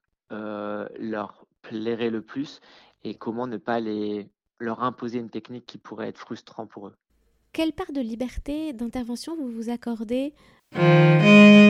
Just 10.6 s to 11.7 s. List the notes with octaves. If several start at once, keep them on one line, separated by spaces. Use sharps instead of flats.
D#3 F3
G#3 D#5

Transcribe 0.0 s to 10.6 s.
leur plairait le plus et comment ne pas les, leur imposer une technique qui pourrait être frustrant pour eux. Quelle part de liberté d'intervention vous vous accordez